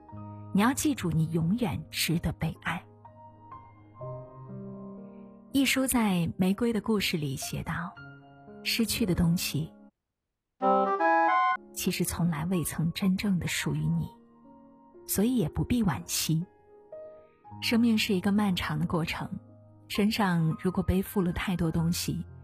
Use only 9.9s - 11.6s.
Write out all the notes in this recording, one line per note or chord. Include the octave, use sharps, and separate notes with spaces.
G3 C4
G4
E4 G#5
F#5 C6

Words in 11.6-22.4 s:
其实从来未曾真正的属于你，所以也不必惋惜。生命是一个漫长的过程，身上如果背负了太多东西，